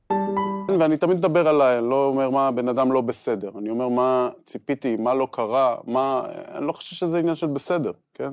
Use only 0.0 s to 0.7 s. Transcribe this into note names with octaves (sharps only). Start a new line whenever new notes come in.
G3 A5
G3
B5
G3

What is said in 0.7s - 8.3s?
כן, ואני תמיד מדבר עליי, אני לא אומר מה הבן אדם לא בסדר, אני אומר מה ציפיתי, מה לא קרה, מה, אני לא חושב שזה עניין של בסדר, כן?